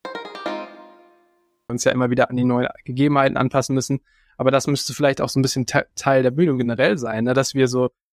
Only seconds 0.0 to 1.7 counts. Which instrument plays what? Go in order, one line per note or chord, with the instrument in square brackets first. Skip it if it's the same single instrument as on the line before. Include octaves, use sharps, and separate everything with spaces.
[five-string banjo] C5
A#4
G#4
G4
G#3 C4 D#4 F4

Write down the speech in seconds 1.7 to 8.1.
uns ja immer wieder an die neuen Gegebenheiten anpassen müssen. Aber das müsste vielleicht auch so ein bisschen te Teil der Bildung generell sein, ne? dass wir so